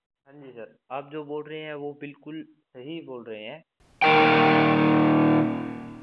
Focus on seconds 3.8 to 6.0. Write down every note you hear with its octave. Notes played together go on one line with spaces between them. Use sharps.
A#2 D#3 A#4 G5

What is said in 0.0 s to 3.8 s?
हाँ जी सर, आप जो बोल रहे हैं वो बिल्कुल सही बोल रहे हैं,